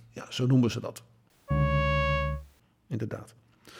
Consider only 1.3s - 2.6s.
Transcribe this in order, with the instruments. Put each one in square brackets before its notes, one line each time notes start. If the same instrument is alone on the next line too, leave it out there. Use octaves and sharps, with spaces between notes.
[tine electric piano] C#2 [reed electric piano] D3 [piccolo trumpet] C#5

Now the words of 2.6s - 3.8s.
Inderdaad.